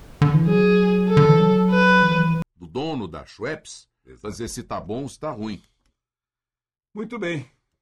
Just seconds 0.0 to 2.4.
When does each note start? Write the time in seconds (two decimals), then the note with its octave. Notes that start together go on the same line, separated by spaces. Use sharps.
0.22 D3
0.34 E3
0.47 F#3 G#4
1.09 A4
1.17 D3
1.29 E3
1.40 F#3
1.71 B4
2.02 E3
2.14 F#3
2.18 E3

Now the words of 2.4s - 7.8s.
do dono da Schweppes, para dizer se está bom ou se está ruim. Muito bem.